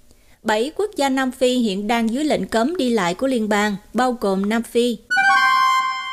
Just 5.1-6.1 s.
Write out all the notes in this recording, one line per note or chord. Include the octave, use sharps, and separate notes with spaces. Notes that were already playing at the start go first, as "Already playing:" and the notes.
F#6
G5
G6
C#6
C6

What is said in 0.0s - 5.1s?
Bảy quốc gia Nam Phi hiện đang dưới lệnh cấm đi lại của liên bang, bao gồm Nam Phi,